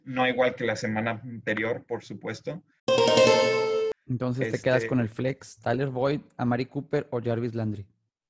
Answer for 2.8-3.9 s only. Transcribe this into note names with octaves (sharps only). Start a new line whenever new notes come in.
C5
A#4
D#4
C5
A4